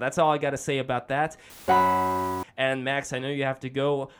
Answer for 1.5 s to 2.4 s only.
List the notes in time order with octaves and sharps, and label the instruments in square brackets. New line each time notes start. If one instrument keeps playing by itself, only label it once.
[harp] F#2 F#5 B5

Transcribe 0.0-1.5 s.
That's all I got to say about that.